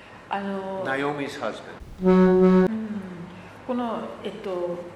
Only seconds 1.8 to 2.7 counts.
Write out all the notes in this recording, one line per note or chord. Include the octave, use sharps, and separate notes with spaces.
F#3
F#3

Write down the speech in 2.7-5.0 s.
うんこの、えっと、